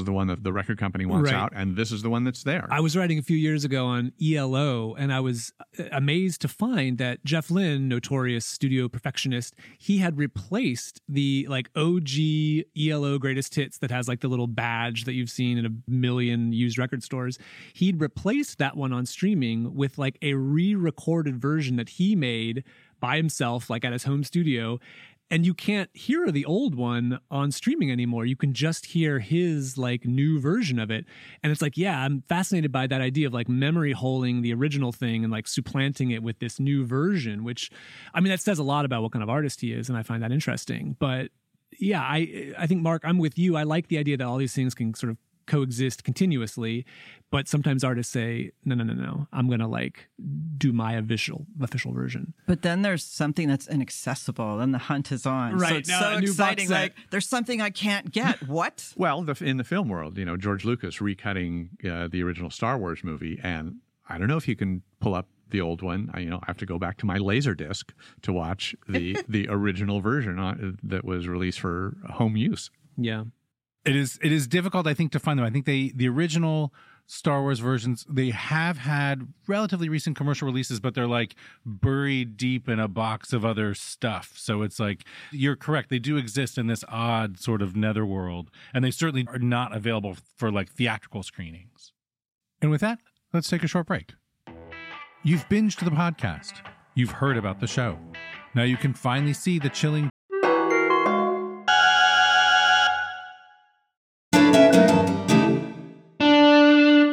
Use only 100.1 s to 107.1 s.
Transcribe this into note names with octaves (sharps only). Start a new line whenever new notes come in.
G4
E3 F#4 B4 A#5
A#4 C7
F#4 C6
G#3 F5
F#5 G#5 F6
D4 F#4 A4 B4 C#5 D5
C#4 E5 G5
F#3 A3 A#3 C#4 D#4
E2 G2 D#3 C#4 A5
G3
C#3 E3 A3 D#4 G4
D4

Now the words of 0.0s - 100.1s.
the one that the record company wants Right. out and this is the one that's there. I was writing a few years ago on ELO, and I was uh, amazed to find that Jeff Lynne, notorious studio perfectionist, he had replaced the like OG ELO greatest hits that has like the little badge that you've seen in a million used record stores. He'd replaced that one on streaming with like a re-recorded version that he made by himself, like at his home studio. And you can't hear the old one on streaming anymore. You can just hear his like new version of it. And it's like, yeah, I'm fascinated by that idea of like memory holding the original thing and like supplanting it with this new version, which I mean, that says a lot about what kind of artist he is. And I find that interesting. But yeah, I, I think Mark, I'm with you. I like the idea that all these things can sort of coexist continuously, but sometimes artists say, no, no, no, no, I'm going to like do my official, official version. But then there's something that's inaccessible, and the hunt is on. So Right, it's now so a new box exciting. Like there's something I can't get. What? Well, the, in the film world, you know, George Lucas recutting uh, the original Star Wars movie, and I don't know if you can pull up the old one. I, you know, I have to go back to my laser disc to watch the the original version on, that was released for home use. Yeah. It is it is difficult, I think, to find them. I think they the original Star Wars versions they have had relatively recent commercial releases, but they're like buried deep in a box of other stuff. So it's like you're correct; they do exist in this odd sort of netherworld, and they certainly are not available for like theatrical screenings. And with that, let's take a short break. You've binged the podcast. You've heard about the show. Now you can finally see the chilling